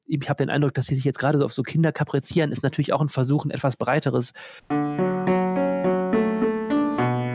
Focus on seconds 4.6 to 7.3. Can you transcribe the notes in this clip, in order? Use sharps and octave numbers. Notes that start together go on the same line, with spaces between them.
D3
F#3
F#3
C#4
F#3
A3
A3
D4
B2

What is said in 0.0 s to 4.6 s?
Ich habe den Eindruck, dass sie sich jetzt gerade so auf so Kinder kaprizieren, ist natürlich auch ein Versuch, ein etwas breiteres